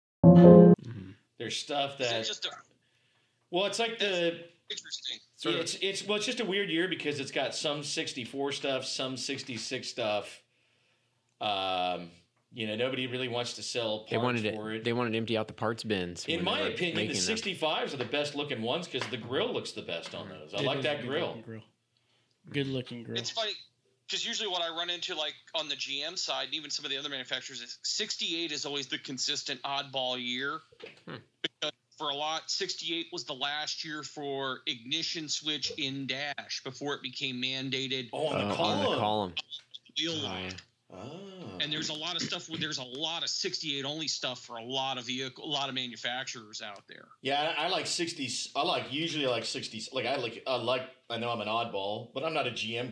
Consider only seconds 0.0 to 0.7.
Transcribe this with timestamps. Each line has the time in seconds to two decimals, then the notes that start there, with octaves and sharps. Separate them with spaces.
0.23 F3 C#5
0.44 G#3 C5